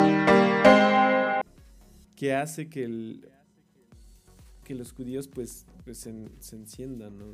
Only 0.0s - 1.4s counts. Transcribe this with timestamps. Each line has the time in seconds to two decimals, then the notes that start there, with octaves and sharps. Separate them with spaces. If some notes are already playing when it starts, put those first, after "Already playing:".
Already playing: D#3 G3
0.27 G3 A#3
0.65 G#3 C4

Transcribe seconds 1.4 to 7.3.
que hace que, el, que los judíos pues, pues se, enciendan, ¿no?